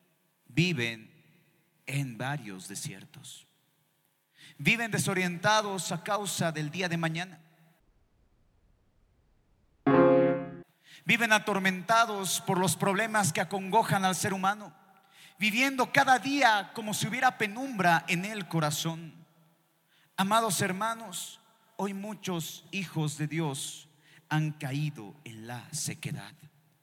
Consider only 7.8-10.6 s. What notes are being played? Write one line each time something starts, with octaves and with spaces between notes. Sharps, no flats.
C#3 F3 C4